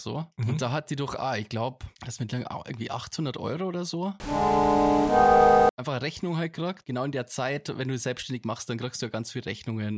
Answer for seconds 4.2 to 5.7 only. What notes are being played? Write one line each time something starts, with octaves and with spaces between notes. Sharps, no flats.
D3 G#3 D4
D#3 G#3 B3 D#4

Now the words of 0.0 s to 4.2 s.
so. Und da hat die doch, ah, ich glaube, das mit lang auch irgendwie 800 Euro oder so.